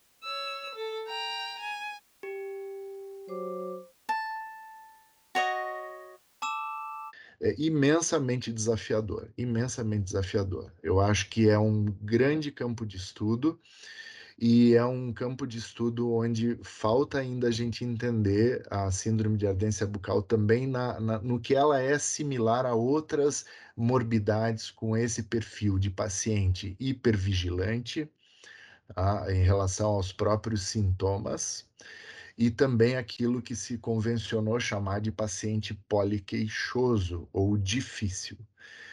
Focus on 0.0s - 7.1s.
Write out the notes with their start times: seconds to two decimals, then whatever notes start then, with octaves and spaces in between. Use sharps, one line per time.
0.24 C#5 E6
0.75 A4
1.07 G5 A#5
1.60 G#5
2.23 G4
3.28 F#3 C5 D6
4.09 A5
5.35 F#4 C#5 D#5
6.42 A5 D6 E6 E7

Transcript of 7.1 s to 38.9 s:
é imensamente desafiador, imensamente desafiador. Eu acho que é um grande campo de estudo e é um campo de estudo onde falta ainda a gente entender a síndrome de ardência bucal também na, na, no que ela é similar a outras morbidades com esse perfil de paciente hipervigilante tá, em relação aos próprios sintomas e também aquilo que se convencionou chamar de paciente poliqueixoso ou difícil.